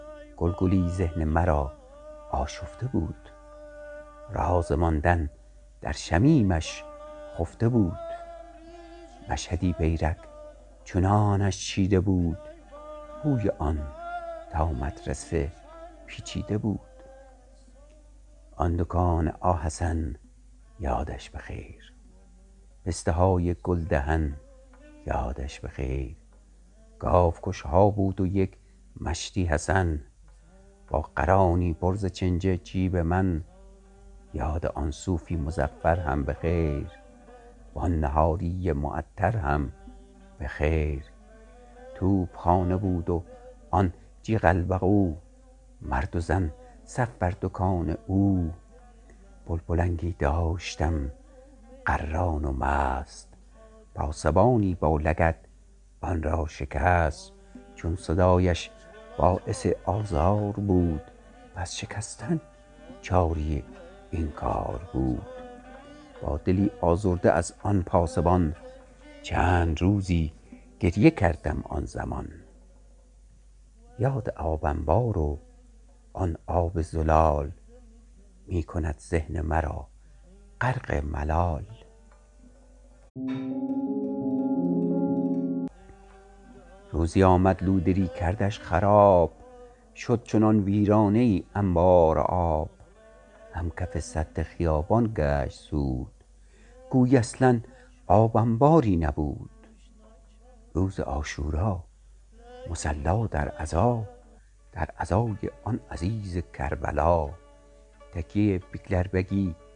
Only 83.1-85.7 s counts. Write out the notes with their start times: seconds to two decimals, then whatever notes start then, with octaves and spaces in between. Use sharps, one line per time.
83.16 C3
83.34 C3
83.51 C#4
83.69 C#4
83.86 G#3
84.04 C#4
84.21 C3
84.38 C#4
84.55 F3
84.72 G#3
84.91 C#4
85.08 C3